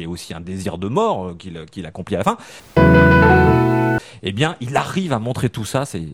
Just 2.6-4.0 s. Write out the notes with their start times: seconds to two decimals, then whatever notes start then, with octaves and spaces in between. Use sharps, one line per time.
2.77 E2 C#3 F#3 A3 E4 B4
2.94 B4
3.11 B4
3.22 A4
3.29 F#4
3.47 B2 A3 E4 A4